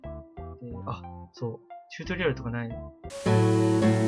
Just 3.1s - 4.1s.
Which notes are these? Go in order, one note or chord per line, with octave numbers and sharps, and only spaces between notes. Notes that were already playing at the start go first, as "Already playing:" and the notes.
Already playing: C#5
A2 F#3 A3
A2 F#3 A3 C#5